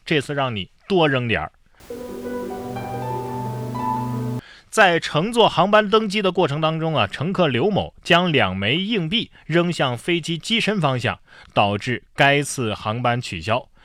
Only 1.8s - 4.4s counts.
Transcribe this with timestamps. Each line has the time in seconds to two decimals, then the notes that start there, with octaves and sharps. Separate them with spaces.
1.90 B3
2.08 G3
2.24 B3 B4
2.43 G3
2.50 F#5
2.59 B2
2.76 B2 G5
2.94 B3
3.02 A5
3.10 G3
3.28 B2 A5
3.45 A3
3.62 A3
3.75 B5
3.79 B2 A5
3.96 B2
4.13 A3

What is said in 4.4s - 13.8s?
在乘坐航班登机的过程当中啊，乘客刘某将两枚硬币扔向飞机机身方向，导致该次航班取消。